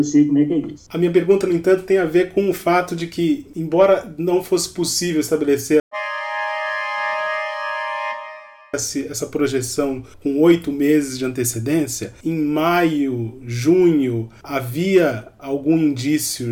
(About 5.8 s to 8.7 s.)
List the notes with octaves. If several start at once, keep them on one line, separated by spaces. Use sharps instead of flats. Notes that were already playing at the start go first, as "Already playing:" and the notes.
D5 D#5 G#5 A#5 C6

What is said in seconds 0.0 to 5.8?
sei como é que é isso. A minha pergunta, no entanto, tem a ver com o fato de que, embora não fosse possível estabelecer